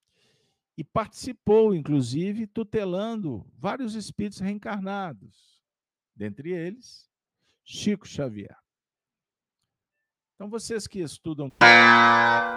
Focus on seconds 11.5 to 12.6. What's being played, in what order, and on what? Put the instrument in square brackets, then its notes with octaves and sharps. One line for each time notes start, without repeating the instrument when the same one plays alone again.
[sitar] A#2 [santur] A#3 B4 G5